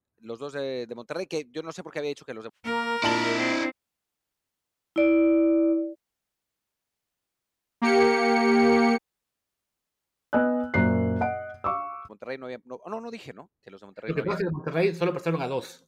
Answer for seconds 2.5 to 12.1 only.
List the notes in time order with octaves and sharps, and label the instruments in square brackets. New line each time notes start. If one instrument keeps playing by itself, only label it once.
[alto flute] A#3 [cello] A#4
[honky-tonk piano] A#2 A5 F#7 [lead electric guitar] D4 E4 [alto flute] E5
[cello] C4
[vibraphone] E4 D5
[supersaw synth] A#3 G4 C#7
[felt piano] B3 D#5 G#5 E6 F#6
F#2 A#2 A#3 C5 F#6 C7
D#5 F#5 D7
F5 C#6 D6 E6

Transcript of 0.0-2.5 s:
los dos de, Monterrey, que yo no sé por qué había dicho que los de